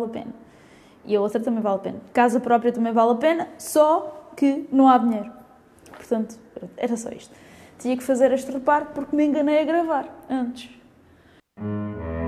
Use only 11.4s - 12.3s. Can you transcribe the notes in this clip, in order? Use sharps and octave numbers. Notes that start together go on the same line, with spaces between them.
G#2
E2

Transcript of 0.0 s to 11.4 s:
a pena e a outra também vale a pena. Casa própria também vale a pena, só que não há dinheiro. Portanto, era só isto. Tinha que fazer este reparo porque me enganei a gravar antes.